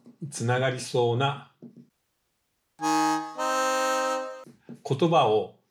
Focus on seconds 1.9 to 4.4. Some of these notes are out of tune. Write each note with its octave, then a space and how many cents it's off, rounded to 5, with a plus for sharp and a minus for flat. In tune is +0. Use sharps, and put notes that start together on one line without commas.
D#3 +10 G#5 +5
C4 +0 D#4 +0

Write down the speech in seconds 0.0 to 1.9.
つながりそうな